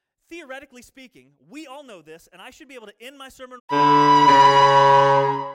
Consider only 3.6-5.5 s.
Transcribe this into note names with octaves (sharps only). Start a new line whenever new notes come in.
D3 B5
C#3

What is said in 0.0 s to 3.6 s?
theoretically speaking, we all know this, and I should be able to end my sermon